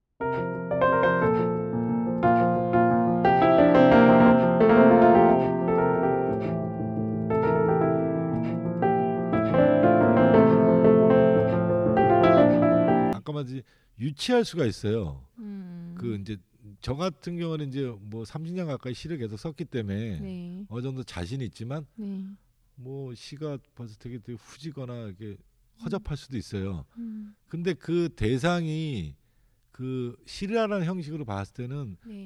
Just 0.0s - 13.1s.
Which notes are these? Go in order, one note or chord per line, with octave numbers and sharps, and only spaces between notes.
C3 A#4
F3
F3
C3 D5
C5
C3 A#4
F3 C5
A#2 A4
F3
F3
A#2
A#2
F3
A#2 F4
F3
F3
A#2 F4
A#2
F3
C3 G4
F3 E4
F3 D4
C3 C4
C3 A#3
F3 C4
A#3
C3 C4
F3
F3 A3
A#3
C3 C4
F4
C3
F4
F3 G4
C3
F3
F3
A4
C3 A#4
C3
G4
F3
A2
E3
E3
A2
A2
E3
C3 A4
E3 A#4
A4
E3 G4
C3 E4
C3
E3
A#2
F3
F3
A#2 G4
A#2
F3
A2 E4
E3 C4
D4
E3
A2 F4
A2 A#3
E3 C4
C3 A3
F3
F3
C3 A3
C3
C4
F3
A2
F3
F3
A2
G4
A2
F4
F3 E4
A#2 D4
F3
E4
F3
A#2 G4